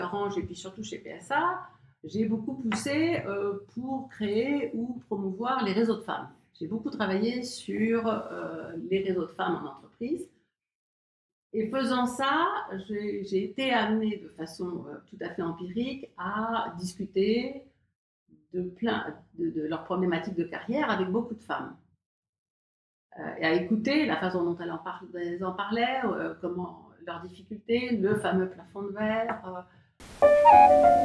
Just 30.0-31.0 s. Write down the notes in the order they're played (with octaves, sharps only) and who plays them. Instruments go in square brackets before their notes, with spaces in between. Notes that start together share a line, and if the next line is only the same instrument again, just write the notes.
[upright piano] D5
[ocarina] A#5
[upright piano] F#5 [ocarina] G#5
[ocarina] D5
[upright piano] F5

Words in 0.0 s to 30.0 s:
Orange et puis surtout chez PSA, j'ai beaucoup poussé euh, pour créer ou promouvoir les réseaux de femmes. J'ai beaucoup travaillé sur euh, les réseaux de femmes en entreprise. Et faisant ça, j'ai été amenée de façon euh, tout à fait empirique à discuter de, plein, de, leurs problématiques de carrière avec beaucoup de femmes. Et à écouter la façon dont elles en, en parlaient, comment leurs difficultés, le fameux plafond de verre,